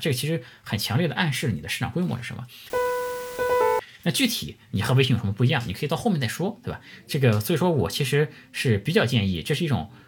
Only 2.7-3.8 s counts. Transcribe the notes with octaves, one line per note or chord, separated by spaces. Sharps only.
B4
B4
B4
A4